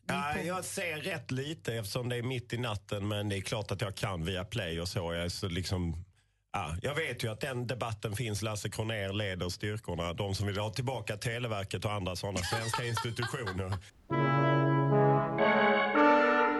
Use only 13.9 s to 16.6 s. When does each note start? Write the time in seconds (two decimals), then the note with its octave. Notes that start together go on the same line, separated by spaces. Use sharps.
14.11 A#2 C#3 E4
14.90 E3 G#3
15.38 G#3 A3 C#5 F#5
15.95 B3 D4 A4 A#4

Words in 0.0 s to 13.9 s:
Ja, jag ser rätt lite eftersom det är mitt i natten men det är klart att jag kan via play och så. Jag, är så liksom, ja, jag vet ju att den debatten finns. Lasse Kronér leder styrkorna. De som vill ha tillbaka Televerket och andra sådana svenska institutioner.